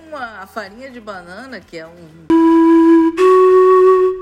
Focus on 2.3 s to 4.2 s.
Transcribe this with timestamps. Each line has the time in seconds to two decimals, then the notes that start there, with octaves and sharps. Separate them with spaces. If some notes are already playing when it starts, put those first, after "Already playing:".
Already playing: E4
3.17 F#4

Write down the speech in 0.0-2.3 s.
uma farinha de banana, que é um